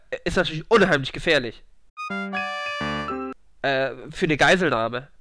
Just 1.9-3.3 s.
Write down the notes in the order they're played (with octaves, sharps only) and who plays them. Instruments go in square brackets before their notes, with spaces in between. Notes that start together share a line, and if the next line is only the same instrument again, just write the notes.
[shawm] D#6
[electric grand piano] G3 [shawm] F5
[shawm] D5 [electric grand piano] F#5 G#6 D#7
[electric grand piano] D#7
D2
C4 G4 E6